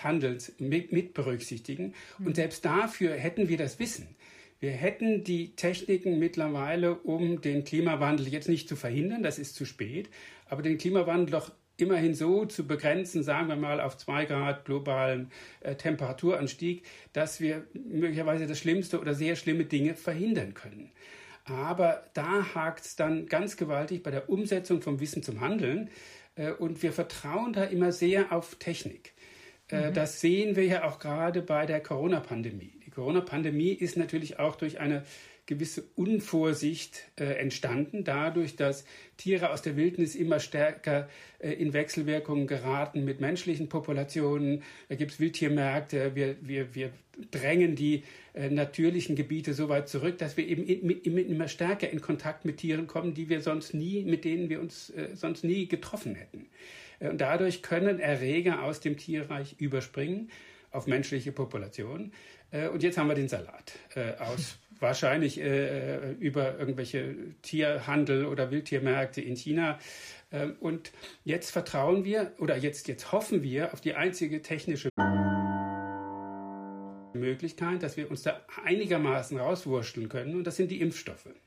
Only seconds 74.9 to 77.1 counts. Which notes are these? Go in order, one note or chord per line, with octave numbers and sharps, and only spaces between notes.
G2 D4 D#4 A5 A#5 F#6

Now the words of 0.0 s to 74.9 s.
Handelns mit, mit berücksichtigen. Und mhm. selbst dafür hätten wir das Wissen. Wir hätten die Techniken mittlerweile, um den Klimawandel jetzt nicht zu verhindern, das ist zu spät, aber den Klimawandel doch immerhin so zu begrenzen, sagen wir mal auf zwei Grad globalen äh, Temperaturanstieg, dass wir möglicherweise das Schlimmste oder sehr schlimme Dinge verhindern können. Aber da hakt es dann ganz gewaltig bei der Umsetzung vom Wissen zum Handeln. Äh, und wir vertrauen da immer sehr auf Technik. Äh, mhm. Das sehen wir ja auch gerade bei der Corona-Pandemie. Die Corona-Pandemie ist natürlich auch durch eine gewisse Unvorsicht äh, entstanden, dadurch, dass Tiere aus der Wildnis immer stärker äh, in Wechselwirkungen geraten mit menschlichen Populationen. Da gibt es Wildtiermärkte, wir, wir, wir drängen die äh, natürlichen Gebiete so weit zurück, dass wir eben immer stärker in Kontakt mit Tieren kommen, die wir sonst nie, mit denen wir uns äh, sonst nie getroffen hätten. Äh, und dadurch können Erreger aus dem Tierreich überspringen auf menschliche Populationen. Äh, und jetzt haben wir den Salat äh, aus wahrscheinlich äh, über irgendwelche Tierhandel oder Wildtiermärkte in China. Ähm, und jetzt vertrauen wir oder jetzt, jetzt hoffen wir auf die einzige technische